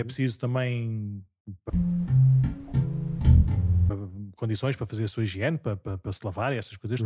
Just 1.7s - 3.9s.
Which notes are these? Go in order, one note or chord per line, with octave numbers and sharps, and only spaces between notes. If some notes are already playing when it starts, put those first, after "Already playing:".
F3
C3
C#4
C#3 E3
D#1 B1
G#1 F2